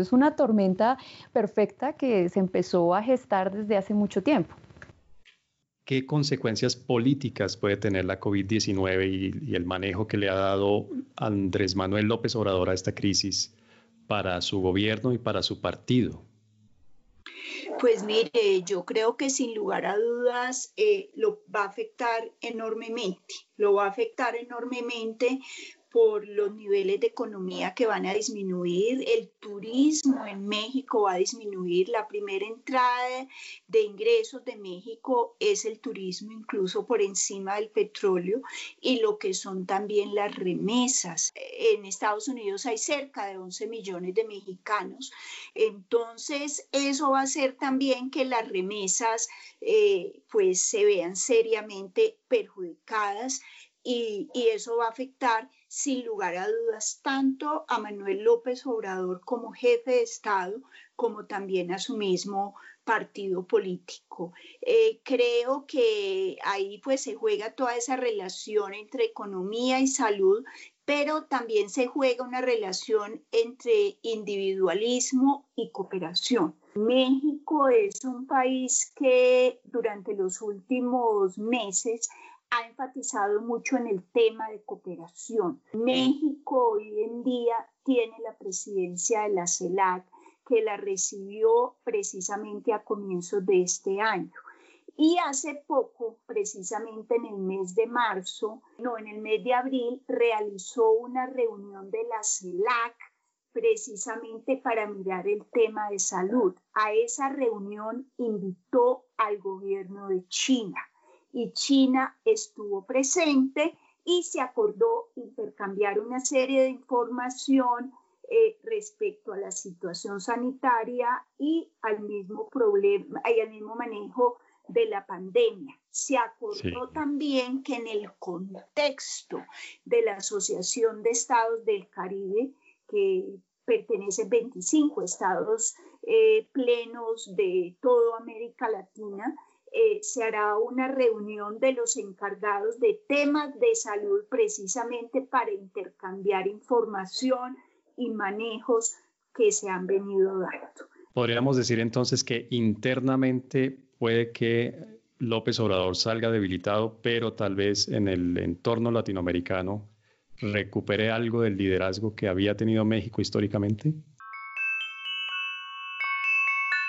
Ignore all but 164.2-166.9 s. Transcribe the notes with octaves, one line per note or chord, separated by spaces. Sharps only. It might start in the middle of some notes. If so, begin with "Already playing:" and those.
Already playing: C#6 E6 G6
C#7
C#6 G6 E7
G7
F#7
C#6 F#6 E7
C#6 G6 C#7
E7
C#7
C#6 F#6 A6